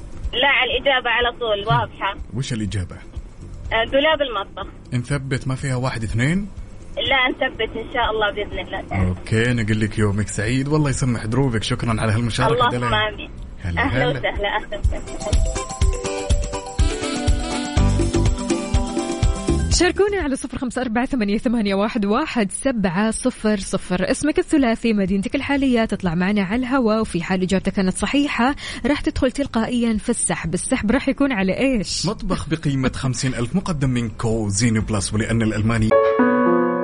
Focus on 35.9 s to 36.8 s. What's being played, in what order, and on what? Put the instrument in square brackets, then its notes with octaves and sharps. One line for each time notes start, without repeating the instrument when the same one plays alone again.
[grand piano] A4 [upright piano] C#5
[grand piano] B3
F3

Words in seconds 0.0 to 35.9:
لا على الإجابة على طول واضحة. وش الإجابة؟ آه، دولاب المطبخ. نثبت ما فيها واحد اثنين؟ لا نثبت إن شاء الله بإذن الله. أوكي نقول لك يومك سعيد والله يسمح دروبك. شكرا على هالمشاركة اللهم دلال. آمين. هلا أهلا هلا. وسهلا. أهلا وسهلا. شاركونا على صفر خمسة أربعة ثمانية, ثمانية واحد, واحد سبعة صفر صفر. اسمك الثلاثي مدينتك الحالية تطلع معنا على الهواء وفي حال إجابتك كانت صحيحة راح تدخل تلقائيا في السحب. السحب راح يكون على إيش؟ مطبخ بقيمة خمسين ألف مقدم من Cuisine Plus ولأن الألماني